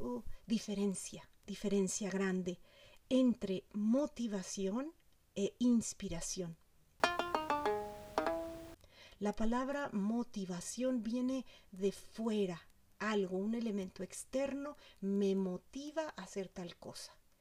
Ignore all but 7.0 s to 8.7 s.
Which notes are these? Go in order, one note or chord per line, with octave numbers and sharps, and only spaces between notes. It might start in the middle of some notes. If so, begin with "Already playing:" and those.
F4
F4
D#4
D4
G#3
D#3
E3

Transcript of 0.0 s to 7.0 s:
diferencia, diferencia grande entre motivación e inspiración.